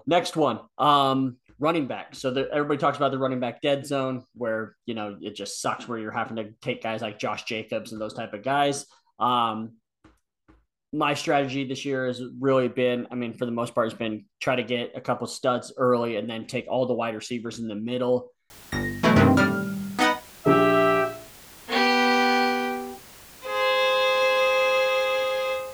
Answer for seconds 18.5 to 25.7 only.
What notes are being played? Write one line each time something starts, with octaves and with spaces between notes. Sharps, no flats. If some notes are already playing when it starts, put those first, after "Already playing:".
G1 A#6
B2 E3 F#3 A3 E4
G2 C3 D#3 E3 C4
A2 G3 F6
B3 D#4 D#5 F#5 B5
A#1 G4 E5
B3 G4
G#4 C5